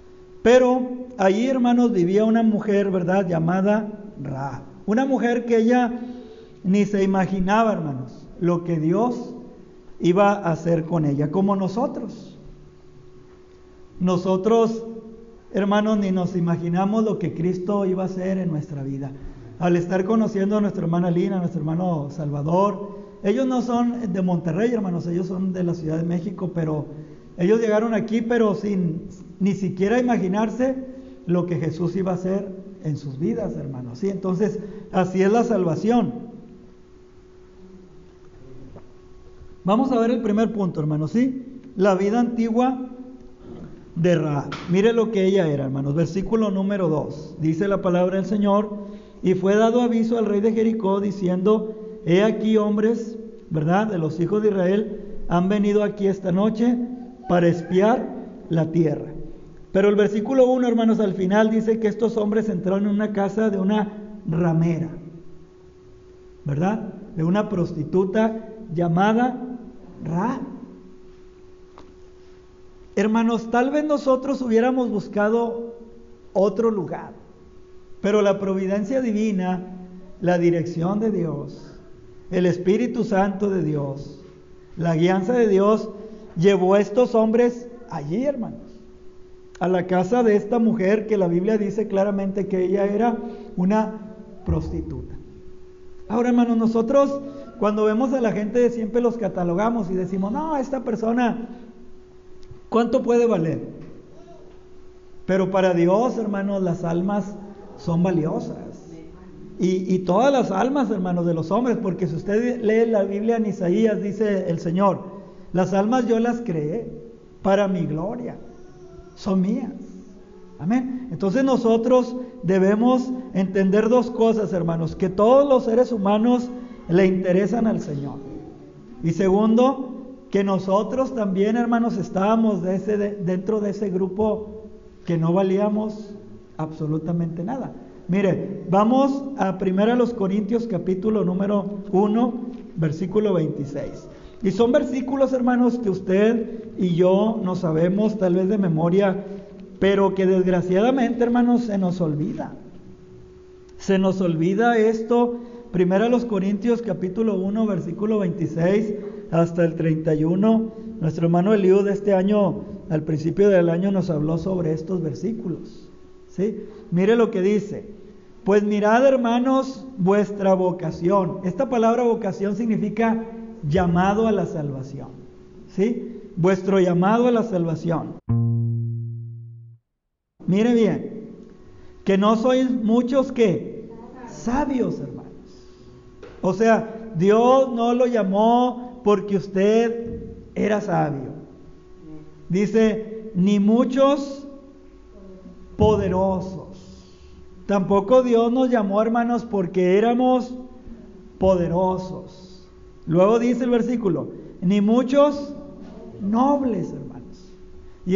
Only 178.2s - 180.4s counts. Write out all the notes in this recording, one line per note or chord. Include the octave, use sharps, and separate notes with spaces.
A#2